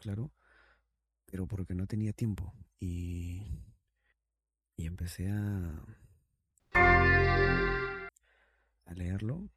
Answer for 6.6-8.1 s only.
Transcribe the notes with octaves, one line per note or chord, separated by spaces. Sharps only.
F1 F4 G4 C6 D6